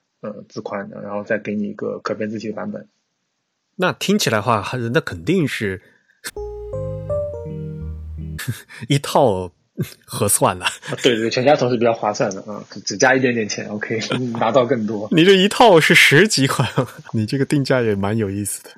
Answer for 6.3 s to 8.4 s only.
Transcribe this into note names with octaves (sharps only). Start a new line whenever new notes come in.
A#1 G#4
G#2 D#3 C5
F2 D5
A#4
D#3 G3
D#2
D#3 G3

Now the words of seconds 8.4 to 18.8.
一套。合算了，对对，全家桶是比较划算的啊，只加一点点钱，OK，拿到更多。你这一套是十几款，你这个定价也蛮有意思的。